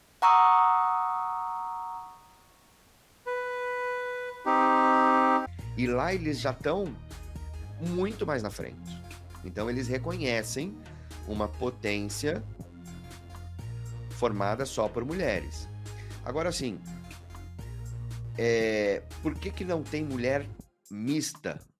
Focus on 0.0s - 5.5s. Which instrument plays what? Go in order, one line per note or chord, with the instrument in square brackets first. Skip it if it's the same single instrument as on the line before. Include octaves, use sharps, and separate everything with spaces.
[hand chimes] F#5 A#5 C#6 D#6 E6
[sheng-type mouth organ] B4
C4 D#4 G4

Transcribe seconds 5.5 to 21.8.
E lá eles já estão muito mais na frente. Então eles reconhecem uma potência formada só por mulheres. Agora, sim, é, por que, que não tem mulher mista